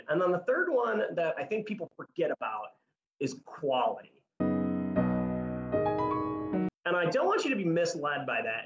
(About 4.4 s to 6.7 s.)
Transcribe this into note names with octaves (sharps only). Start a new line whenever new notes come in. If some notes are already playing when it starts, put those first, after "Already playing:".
Already playing: F#2 C#3 B3 D#4 D#5
B1 B2 B3 D#5
G#2 D#3 G#3 D#5
G#5
B5
C#6
D#3 F#3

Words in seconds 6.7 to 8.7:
And I don't want you to be misled by that.